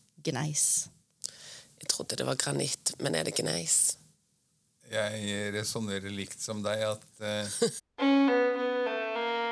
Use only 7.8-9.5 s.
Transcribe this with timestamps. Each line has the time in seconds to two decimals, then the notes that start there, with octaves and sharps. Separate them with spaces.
7.99 C#4
8.28 B3
8.57 B3
8.87 A3
9.16 A#3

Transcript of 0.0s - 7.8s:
Gneis. Jeg trodde det var granitt, men er det gneis? Jeg resonnerer likt som deg, at uh,